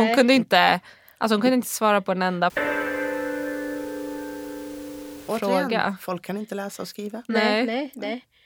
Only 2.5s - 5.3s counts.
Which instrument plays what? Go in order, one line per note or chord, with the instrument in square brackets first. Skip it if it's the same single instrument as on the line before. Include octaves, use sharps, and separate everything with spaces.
[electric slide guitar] D4 G#4 A4 B4 C5 D5